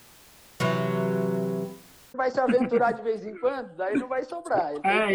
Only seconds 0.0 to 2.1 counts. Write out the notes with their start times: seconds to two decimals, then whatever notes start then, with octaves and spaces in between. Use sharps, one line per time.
0.60 C3 E3 F#3